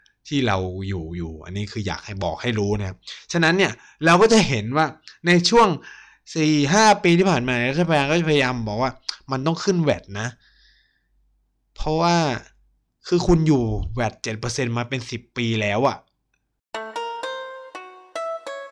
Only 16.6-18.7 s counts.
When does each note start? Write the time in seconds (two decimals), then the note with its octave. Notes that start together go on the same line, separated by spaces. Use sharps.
16.74 A3
16.96 A#4
17.23 C5
17.75 F#4
18.15 E5
18.47 C#5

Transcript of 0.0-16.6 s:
ที่เราอยู่อยู่ อันนี้คืออยากให้บอกให้รู้นะครับฉะนั้นเนี่ยเราก็จะเห็นว่าในช่วงสี่ห้าปีที่ผ่านมารัฐบาลก็พยายามบอกว่ามันต้องขึ้นแวดนะเพราะว่าคือคุณอยู่แวดเจ็ดเปอร์เซ็นมาเป็นสิบปีแล้วอะ